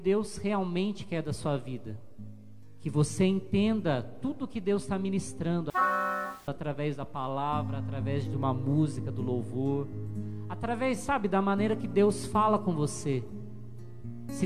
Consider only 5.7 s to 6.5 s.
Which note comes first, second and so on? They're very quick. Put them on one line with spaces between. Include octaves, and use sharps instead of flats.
F#4 C4 G3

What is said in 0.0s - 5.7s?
Deus realmente quer da sua vida que você entenda tudo que Deus está ministrando